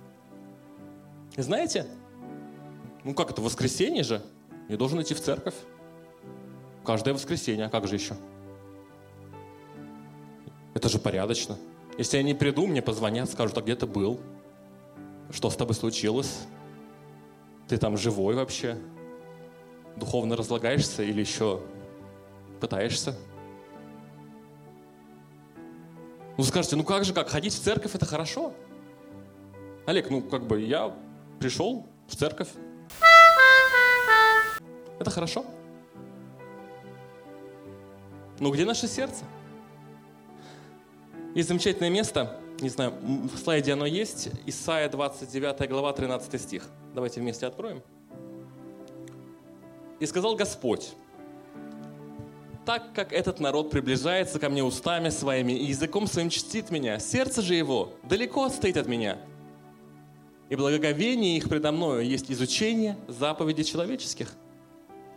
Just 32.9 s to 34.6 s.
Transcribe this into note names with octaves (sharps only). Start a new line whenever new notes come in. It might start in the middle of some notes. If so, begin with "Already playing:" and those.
E5
C5
B4
A4